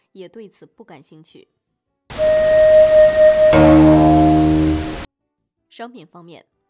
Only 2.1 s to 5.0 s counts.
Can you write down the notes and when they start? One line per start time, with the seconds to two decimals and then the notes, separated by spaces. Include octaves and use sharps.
2.18 D#5
3.53 D#2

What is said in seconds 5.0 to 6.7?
商品方面，